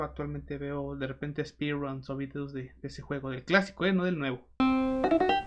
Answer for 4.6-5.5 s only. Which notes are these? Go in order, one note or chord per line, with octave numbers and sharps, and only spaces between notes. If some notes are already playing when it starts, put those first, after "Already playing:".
Already playing: C4
F#4
E4
F#4
G4